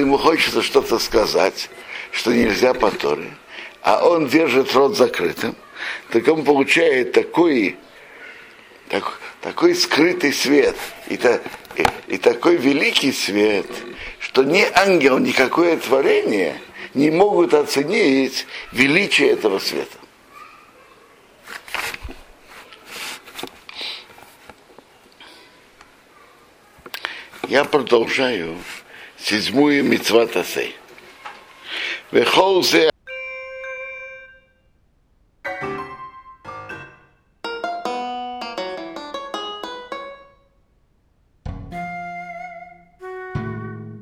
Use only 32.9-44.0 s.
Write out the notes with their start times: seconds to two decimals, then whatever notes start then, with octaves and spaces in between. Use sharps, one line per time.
33.07 C5 G6 D7 F7
33.64 G6
35.45 C#5 F#5 G6 A#6 B6 C#7
35.61 D2 C3 D6 E7
35.78 C6
36.45 G#1 D6
36.69 F#1 G6 E7
37.44 A#4
37.64 F5
37.85 B3
38.41 A#3
38.58 F#3
38.77 E3
38.96 D4
39.14 C#5
39.34 G#4
39.63 B4
39.92 C#5
41.45 D#1 F#2
41.72 F3 F5
43.01 F#4
43.35 A2 D#3 G#3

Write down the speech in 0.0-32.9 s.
ему хочется что-то сказать, что нельзя по Торе, а он держит рот закрытым, так он получает такой, так, такой скрытый свет и, та, и, и такой великий свет, что ни ангел, никакое творение– не могут оценить величие этого света. Я продолжаю седьмую митцват асей. Вехол зе